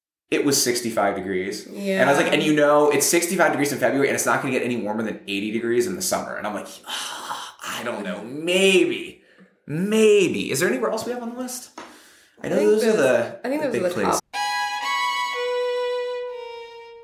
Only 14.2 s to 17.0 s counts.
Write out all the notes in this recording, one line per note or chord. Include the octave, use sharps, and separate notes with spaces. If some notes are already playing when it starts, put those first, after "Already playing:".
G#5 B5
B5 C#6
B4
A#4